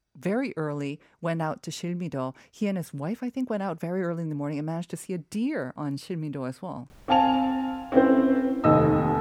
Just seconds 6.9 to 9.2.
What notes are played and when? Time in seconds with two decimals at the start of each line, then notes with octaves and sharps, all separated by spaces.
7.08 C4 F5 G#5 A5 F7
7.92 C4 C#4 E4 C5
8.64 F1 D#2 D#5 E6